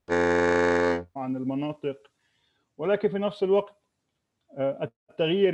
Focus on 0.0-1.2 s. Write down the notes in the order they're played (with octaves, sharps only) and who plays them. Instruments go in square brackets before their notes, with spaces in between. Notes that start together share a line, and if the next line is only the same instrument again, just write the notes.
[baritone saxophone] F2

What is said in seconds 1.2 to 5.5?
عن المناطق. ولكن في نفس الوقت آه، التغيير